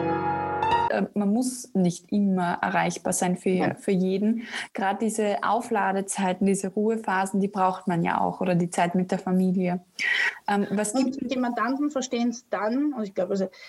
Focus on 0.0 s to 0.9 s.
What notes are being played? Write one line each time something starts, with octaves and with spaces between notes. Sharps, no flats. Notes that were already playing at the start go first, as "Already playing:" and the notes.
Already playing: F#2 C#3 E3 G#5
A5
A#5